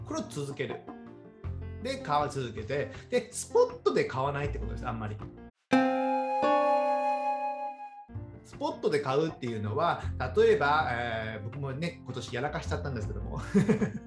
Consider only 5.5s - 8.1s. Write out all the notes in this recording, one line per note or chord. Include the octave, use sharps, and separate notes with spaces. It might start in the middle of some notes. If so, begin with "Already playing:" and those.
C4 F5 G#5
D4 C#5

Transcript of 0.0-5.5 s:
これを続ける。で、買い続けて、で、スポットで買わないってことです、あんまり。